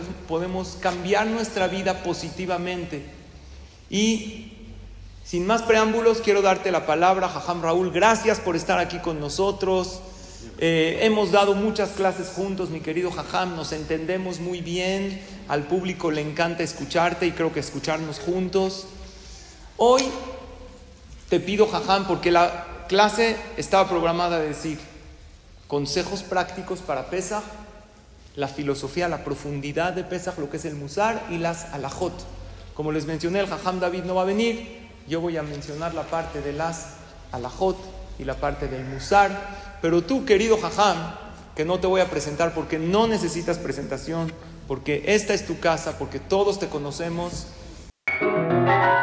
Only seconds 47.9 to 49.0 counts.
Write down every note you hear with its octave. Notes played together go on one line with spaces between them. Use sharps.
C#7
G#3 D#4 F#4 G#4
E3
B2 F4 C#5
G4 C#5 A5 E6 A#6 B6
F5 A#5 B5 F#6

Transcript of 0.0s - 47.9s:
podemos cambiar nuestra vida positivamente. Y sin más preámbulos, quiero darte la palabra, Jajam Raúl. Gracias por estar aquí con nosotros. Eh, hemos dado muchas clases juntos, mi querido Jajam, nos entendemos muy bien. Al público le encanta escucharte y creo que escucharnos juntos. Hoy te pido, Jajam, porque la clase estaba programada de decir consejos prácticos para Pesach, la filosofía, la profundidad de Pesach, lo que es el Musar y las alajot. Como les mencioné, el Jajam David no va a venir, yo voy a mencionar la parte de las alajot y la parte del Musar, pero tú, querido Jajam, que no te voy a presentar porque no necesitas presentación, porque esta es tu casa, porque todos te conocemos,